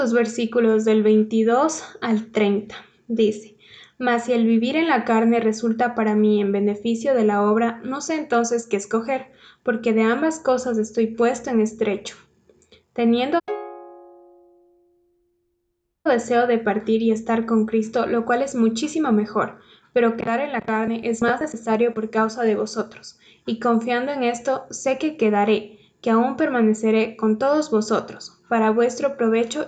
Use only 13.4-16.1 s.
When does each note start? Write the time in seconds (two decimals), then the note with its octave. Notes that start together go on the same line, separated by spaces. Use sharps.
13.48 F4 G#4 C#5 F#5